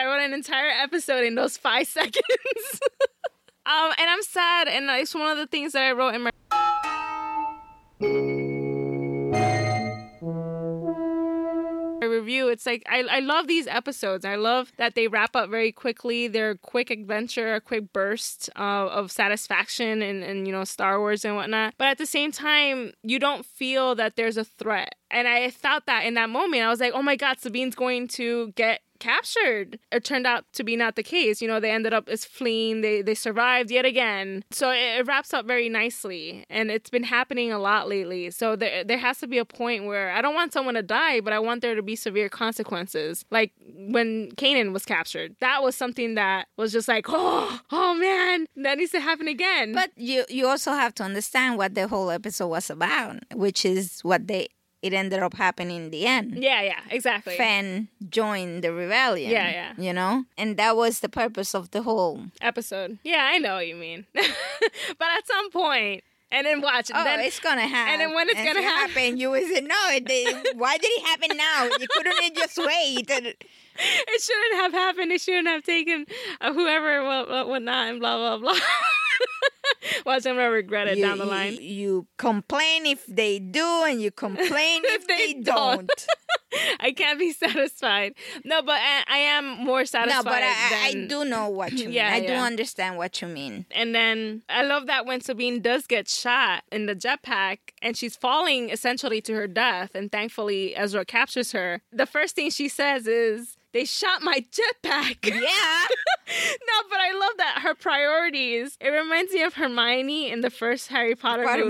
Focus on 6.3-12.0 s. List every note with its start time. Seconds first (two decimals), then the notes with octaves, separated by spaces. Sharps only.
6.51 G#5 E6
6.83 D#4 A4
8.01 C#2 G#3 G#4 C#7
9.32 A2 D#5 F#5 C7
10.23 E3
10.84 E4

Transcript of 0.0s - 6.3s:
I wrote an entire episode in those five seconds. Um, and I'm sad, and it's one of the things that I wrote in my